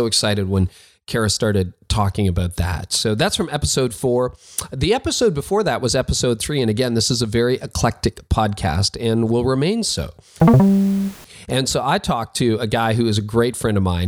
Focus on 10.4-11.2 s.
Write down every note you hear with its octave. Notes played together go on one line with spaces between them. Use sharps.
E3
A#3
C3
G3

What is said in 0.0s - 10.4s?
excited when Kara started talking about that. So that's from episode four. The episode before that was episode three. And again, this is a very eclectic podcast and will remain so.